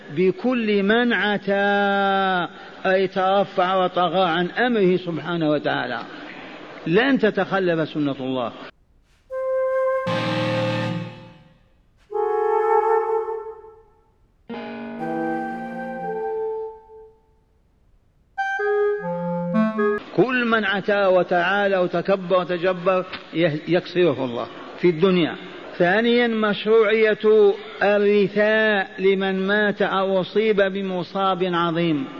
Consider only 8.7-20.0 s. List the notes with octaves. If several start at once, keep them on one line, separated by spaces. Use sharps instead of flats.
C5
A#2 D#3 F3
F#4 G#4 A4 C6
A#3 G#4
E3 G5
F3
A4
G5
G#4
F3
A3
G#4